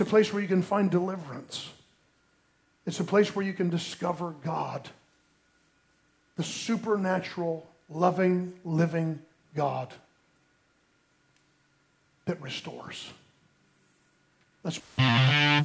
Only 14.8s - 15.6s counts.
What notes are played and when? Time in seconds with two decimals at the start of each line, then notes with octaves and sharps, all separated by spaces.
14.99 C3
15.08 A#2
15.17 C3
15.28 D3